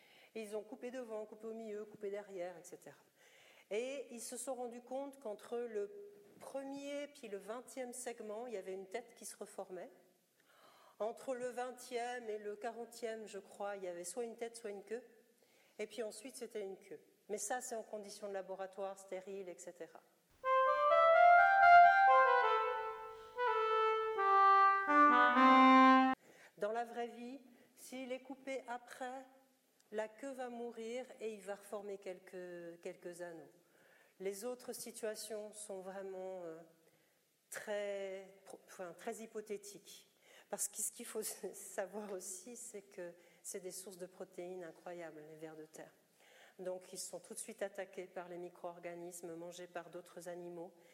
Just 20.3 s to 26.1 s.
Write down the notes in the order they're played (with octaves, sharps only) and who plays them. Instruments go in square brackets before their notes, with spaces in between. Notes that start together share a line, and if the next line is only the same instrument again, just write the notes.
[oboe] C5
D5
E5
F5
G5
F5
G5
C5
B4
A4
B4
A4
G4
D4
B3
C4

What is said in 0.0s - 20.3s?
ils ont coupé devant, coupé au milieu, coupé derrière, etc. Et ils se sont rendus compte qu'entre le premier puis le vingtième segment, il y avait une tête qui se reformait. Entre le vingtième et le quarantième, je crois, il y avait soit une tête, soit une queue. Et puis ensuite, c'était une queue. Mais ça, c'est en conditions de laboratoire, stérile, etc.